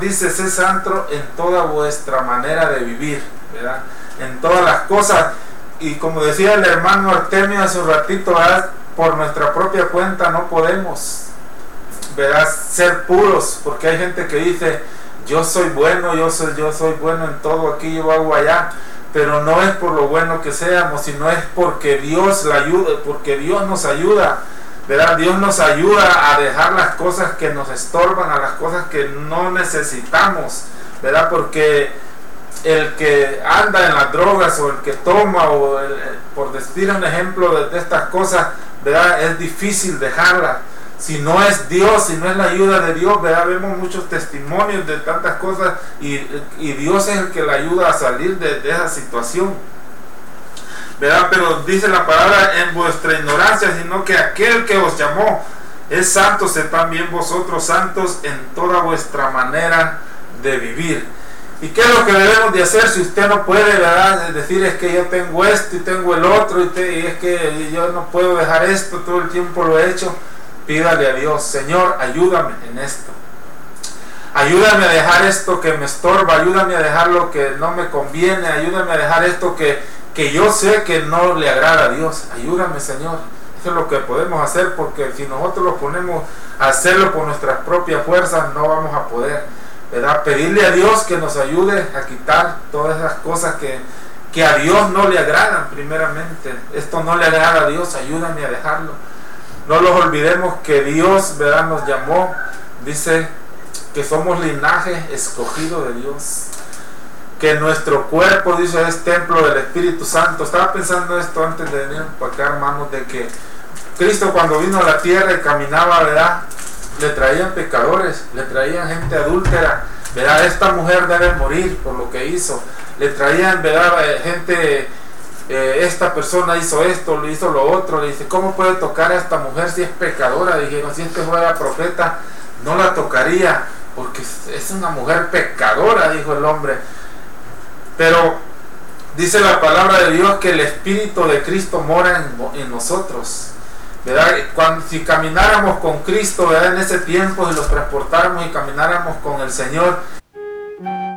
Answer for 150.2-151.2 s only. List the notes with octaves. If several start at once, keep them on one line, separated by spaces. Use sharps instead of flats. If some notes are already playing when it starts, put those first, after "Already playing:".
G#4
F#3 G5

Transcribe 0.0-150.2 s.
dice, sed santo en toda vuestra manera de vivir, ¿verdad? En todas las cosas. Y como decía el hermano Artemio hace un ratito, por nuestra propia cuenta no podemos, ¿verdad? Ser puros, porque hay gente que dice, yo soy bueno, yo soy, yo soy bueno en todo aquí, yo hago allá pero no es por lo bueno que seamos, sino es porque Dios la ayuda, porque Dios nos ayuda. ¿verdad? Dios nos ayuda a dejar las cosas que nos estorban, a las cosas que no necesitamos, ¿verdad? Porque el que anda en las drogas o el que toma, o por decir un ejemplo de, de estas cosas, ¿verdad? Es difícil dejarla si no es Dios, si no es la ayuda de Dios, ¿verdad? vemos muchos testimonios de tantas cosas y, Dios es el que la ayuda a salir de, esa situación. ¿verdad? Pero dice la palabra en vuestra ignorancia, sino que aquel que os llamó es santo, sed también vosotros santos en toda vuestra manera de vivir. ¿Y qué es lo que debemos de hacer si usted no puede, verdad? decir es que yo tengo esto y tengo el otro y, y es que yo no puedo dejar esto, todo el tiempo lo he hecho? Pídale a Dios, Señor, ayúdame en esto. Ayúdame a dejar esto que me estorba, ayúdame a dejar lo que no me conviene, ayúdame a dejar esto que, que yo sé que no le agrada a Dios. Ayúdame, Señor. Eso es lo que podemos hacer porque si nosotros lo ponemos a hacerlo por nuestras propias fuerzas, no vamos a poder. ¿verdad? Pedirle a Dios que nos ayude a quitar todas esas cosas que, que a Dios no le agradan primeramente. Esto no le agrada a Dios, ayúdame a dejarlo. No los olvidemos que Dios ¿verdad? nos llamó, dice que somos linaje escogido de Dios. Que nuestro cuerpo, dice, es templo del Espíritu Santo. Estaba pensando esto antes de venir para acá, hermanos, de que Cristo cuando vino a la tierra y caminaba, ¿verdad? Le traían pecadores, le traían gente adúltera, ¿verdad? Esta mujer debe morir por lo que hizo. Le traían, ¿verdad? Gente eh, esta persona hizo esto, le hizo lo otro, le dice, ¿cómo puede tocar a esta mujer si es pecadora? Dijeron, si este fuera profeta, no la tocaría, porque es una mujer pecadora, dijo el hombre. Pero dice la palabra de Dios que el Espíritu de Cristo mora en, nosotros. ¿verdad? Cuando, si camináramos con Cristo ¿verdad? en ese tiempo, y los transportáramos y camináramos con el Señor,